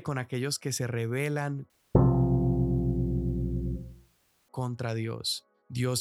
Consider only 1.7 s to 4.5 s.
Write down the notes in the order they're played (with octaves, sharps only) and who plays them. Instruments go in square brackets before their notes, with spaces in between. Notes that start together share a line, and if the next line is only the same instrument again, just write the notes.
[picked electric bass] B1 C3 F3